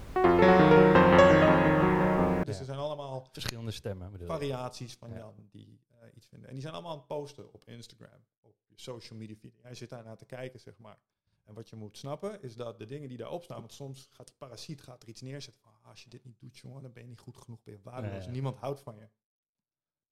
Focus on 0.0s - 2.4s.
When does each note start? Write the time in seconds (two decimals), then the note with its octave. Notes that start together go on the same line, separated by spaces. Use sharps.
0.16 F#4
0.24 F2 F4
0.39 F#3 A4
0.48 F#4
0.59 D#3
0.71 A#4
0.77 F#3
0.95 F2 C5
1.12 F2
1.18 C#5
1.30 D#3
1.42 D#5
1.47 F2
1.65 D#3
1.82 F#3
2.00 F#3
2.18 F2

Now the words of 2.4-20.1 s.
Dus ja. er zijn allemaal verschillende stemmen. Bedoel. Variaties van Jan die iets vinden. En die zijn allemaal aan het posten op Instagram. Op je social media feed. Jij zit daar naar te kijken, zeg maar. En wat je moet snappen is dat de dingen die daarop staan, want soms gaat die parasiet gaat er iets neerzetten van ah, als je dit niet doet, jongen, dan ben je niet goed genoeg, ben je waardeloos. Niemand houdt van je.